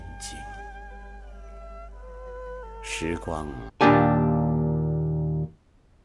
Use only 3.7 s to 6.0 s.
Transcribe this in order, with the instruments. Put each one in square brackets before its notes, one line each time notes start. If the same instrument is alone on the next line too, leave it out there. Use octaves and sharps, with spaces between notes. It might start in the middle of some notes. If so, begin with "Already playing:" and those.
[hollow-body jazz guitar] D#2 A#2 D4 G4 G#5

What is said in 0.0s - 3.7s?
境。时光